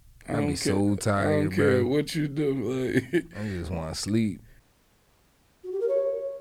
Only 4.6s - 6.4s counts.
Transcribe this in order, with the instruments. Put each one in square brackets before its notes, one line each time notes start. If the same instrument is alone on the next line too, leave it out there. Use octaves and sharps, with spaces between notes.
[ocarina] F#4
G4
A#4
C#5